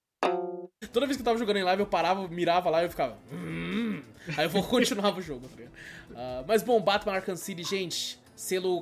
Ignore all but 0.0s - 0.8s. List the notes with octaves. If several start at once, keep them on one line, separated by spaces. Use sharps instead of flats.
F3 F#3